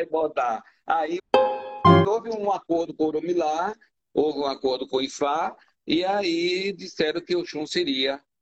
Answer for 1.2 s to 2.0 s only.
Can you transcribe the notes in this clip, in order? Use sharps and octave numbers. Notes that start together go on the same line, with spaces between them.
C5 G#5
G2 E3 F3 C#4 F4 G4 C6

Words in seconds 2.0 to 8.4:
houve um acordo com o Urumilá, houve um acordo com o Ifá, e aí disseram que o Xum seria,